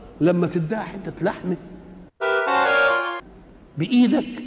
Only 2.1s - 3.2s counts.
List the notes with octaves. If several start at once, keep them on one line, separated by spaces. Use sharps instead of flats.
G4 A#4 B4 E5
C#4 F#4 C5 F5 F#5 A5
A#4 C#5 D5 F5 G5 G#5
F4 C6